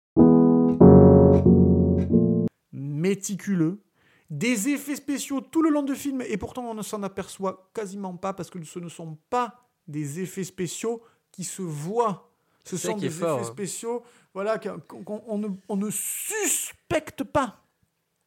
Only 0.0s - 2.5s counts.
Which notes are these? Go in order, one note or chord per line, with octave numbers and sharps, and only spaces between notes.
E3 G#3 B3
F2 C#3 F#3 A#3
F2 C#3 F#3 A#3
A#2 F3 A3